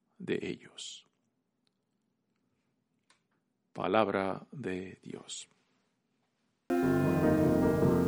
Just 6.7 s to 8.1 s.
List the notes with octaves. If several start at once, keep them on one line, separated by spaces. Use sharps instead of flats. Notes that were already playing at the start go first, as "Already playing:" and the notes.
Already playing: C4 F4
G1
F2 D#3
G1 A#3 D#4
F2 C3 F3
G1 A#3
F2 C3 F3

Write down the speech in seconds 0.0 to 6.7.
de ellos. Palabra de Dios.